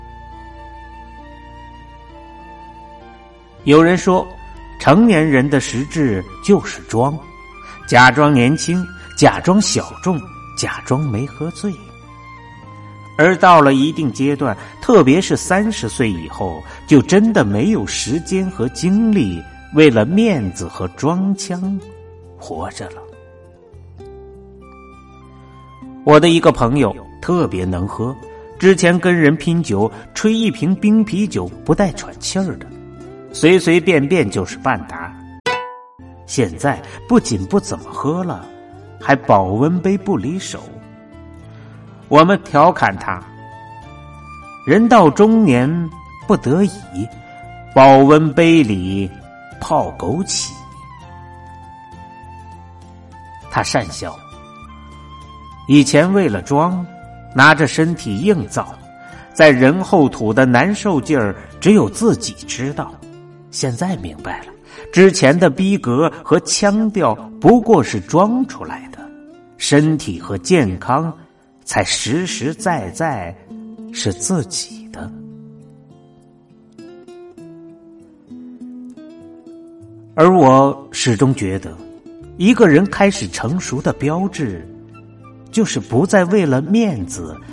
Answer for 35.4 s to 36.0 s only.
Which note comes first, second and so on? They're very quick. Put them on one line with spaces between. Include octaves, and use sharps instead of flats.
B4 F#5 A5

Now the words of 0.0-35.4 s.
有人说，成年人的实质就是装，假装年轻，假装小众，假装没喝醉。而到了一定阶段，特别是三十岁以后，就真的没有时间和精力。为了面子和装腔，活着了。我的一个朋友特别能喝，之前跟人拼酒，吹一瓶冰啤酒不带喘气儿的，随随便便就是半打。